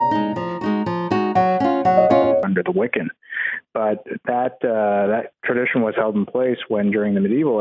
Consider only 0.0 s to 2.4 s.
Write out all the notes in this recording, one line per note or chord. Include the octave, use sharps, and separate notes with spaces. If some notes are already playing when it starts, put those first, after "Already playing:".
Already playing: A#5
G#3 D#4
F3
G#3 D#4 F#4
F3
G#3 D#4 F#4
F#3 F#5
C#4 F4
F#3 F#5
D#5
C#4 F4 C#5
C#5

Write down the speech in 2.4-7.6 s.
under the Witan. But that uh, that tradition was held in place when, during the medieval